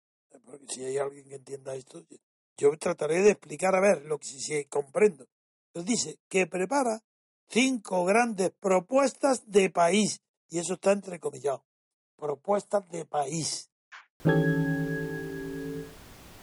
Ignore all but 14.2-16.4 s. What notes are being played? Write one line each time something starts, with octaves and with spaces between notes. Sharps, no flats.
D#3 E3 C#4 G4 A4 G#6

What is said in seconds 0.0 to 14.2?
Porque si hay alguien que entienda esto, yo trataré de explicar a ver lo que si, comprendo. Pero dice que prepara cinco grandes propuestas de país. Y eso está entrecomillado. Propuestas de país.